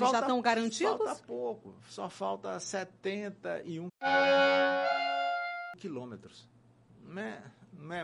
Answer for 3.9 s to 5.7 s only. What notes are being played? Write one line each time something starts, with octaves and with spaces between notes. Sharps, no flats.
C#4 F#5 G#5
F5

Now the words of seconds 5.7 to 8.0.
quilômetros. Não é, não é